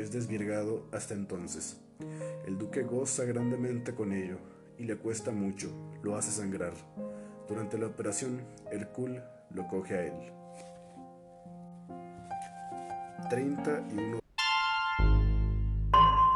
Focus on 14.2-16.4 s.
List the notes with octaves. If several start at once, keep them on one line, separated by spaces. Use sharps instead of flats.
A5 C6 F6
G#1
C6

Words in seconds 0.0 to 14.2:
es desvirgado hasta entonces. El duque goza grandemente con ello y le cuesta mucho, lo hace sangrar. Durante la operación, Hercule lo coge a él. 31